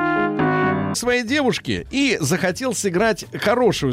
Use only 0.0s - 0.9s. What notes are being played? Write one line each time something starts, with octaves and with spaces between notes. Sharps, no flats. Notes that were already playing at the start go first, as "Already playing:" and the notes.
Already playing: D#3 F4
G#3
G#1 F#4
G2